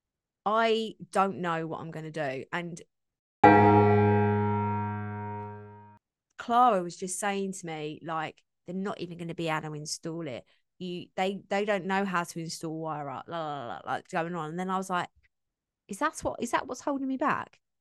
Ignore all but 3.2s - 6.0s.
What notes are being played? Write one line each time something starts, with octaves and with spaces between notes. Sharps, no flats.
G#2 B4 F5 G#5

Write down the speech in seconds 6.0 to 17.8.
Clara was just saying to me, like, they're not even going to be able to install it. You, they, they don't know how to install wire up, la, la, la, like going on. And then I was like, is that what, is that what's holding me back?